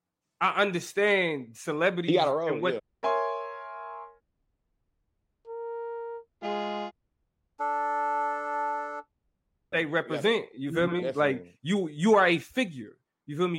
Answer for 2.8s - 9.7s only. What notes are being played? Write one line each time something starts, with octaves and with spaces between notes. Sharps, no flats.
A#4 C#5 E5 G#5 C6
A#4
G#3 F4 G#4
D4 A4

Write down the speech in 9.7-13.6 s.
they represent. You feel me? Definitely. Like you you are a figure. You feel me?